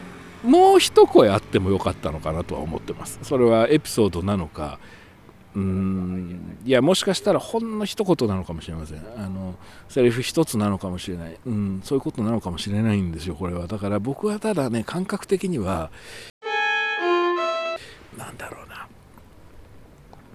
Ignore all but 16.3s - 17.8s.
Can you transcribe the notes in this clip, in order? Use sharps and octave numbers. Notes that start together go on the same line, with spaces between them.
A4 G#5
F4
E5